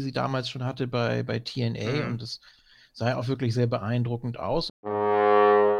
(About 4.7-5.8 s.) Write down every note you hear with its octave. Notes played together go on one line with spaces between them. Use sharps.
G#2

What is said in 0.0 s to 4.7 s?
sie damals schon hatte bei, bei TNA mhm. und das sah ja auch wirklich sehr beeindruckend aus.